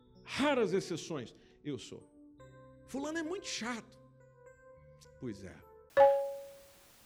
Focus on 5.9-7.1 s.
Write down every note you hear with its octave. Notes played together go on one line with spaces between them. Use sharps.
C#5 G#5